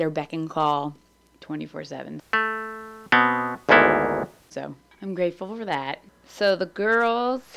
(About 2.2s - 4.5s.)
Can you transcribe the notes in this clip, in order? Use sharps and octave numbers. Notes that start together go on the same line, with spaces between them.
A3
B2 B3 C4
G#1 D2 G#2 A#3 B3 E4